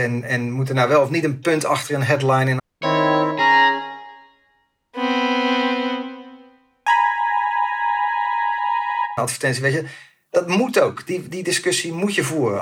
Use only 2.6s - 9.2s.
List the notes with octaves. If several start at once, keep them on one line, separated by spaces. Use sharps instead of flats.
D#3 C4 E4 C#5
C#4 G#4 A#5
B3 C4
G#5 A#5 B5